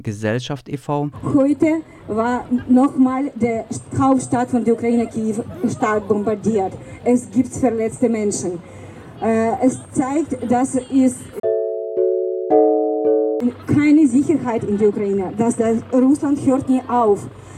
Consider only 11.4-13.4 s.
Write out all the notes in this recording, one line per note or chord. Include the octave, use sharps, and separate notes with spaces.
F#4 A4 C#5 E5
F#4 A4 C#5
D#4 A4 C#5 D#5 F#5
D#4 A4 C#5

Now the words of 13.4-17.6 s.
keine Sicherheit in der Ukraine, dass Russland hört nie auf